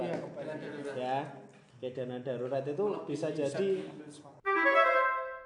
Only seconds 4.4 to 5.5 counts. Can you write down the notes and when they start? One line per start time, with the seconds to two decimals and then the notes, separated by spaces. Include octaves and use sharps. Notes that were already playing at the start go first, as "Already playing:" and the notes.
4.46 G4
4.55 E4
4.65 C#5
4.75 E5
4.84 C5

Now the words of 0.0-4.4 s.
Iya, ya, ya dana darurat itu bisa jadi